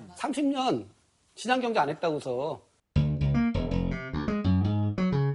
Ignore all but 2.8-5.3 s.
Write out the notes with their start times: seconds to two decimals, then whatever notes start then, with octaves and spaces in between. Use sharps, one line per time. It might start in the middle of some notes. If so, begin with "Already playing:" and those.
2.96 D2
3.21 C#2
3.34 A#3
3.54 E1
3.71 F1
3.91 C3
4.13 D2
4.28 G#3
4.44 F#2
4.65 G#2
4.98 F#3
5.12 C#3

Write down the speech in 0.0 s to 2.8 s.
30년 시장 경제 안 했다고 해서